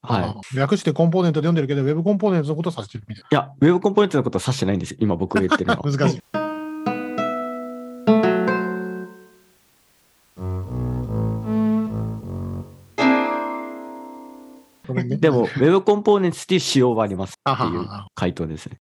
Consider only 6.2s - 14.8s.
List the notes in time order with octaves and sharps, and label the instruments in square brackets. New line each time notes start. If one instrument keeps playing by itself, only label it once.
[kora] D#4
B3
E5
A3
F#3
C5
[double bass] F#2
B1
A1
A3
A1
F#1
[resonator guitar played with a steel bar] A#3 C4 D4 E4 G#4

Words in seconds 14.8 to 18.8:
ごめんね。でも、Web コンポーネンツっていう仕様はありますあっていうははは回答ですね。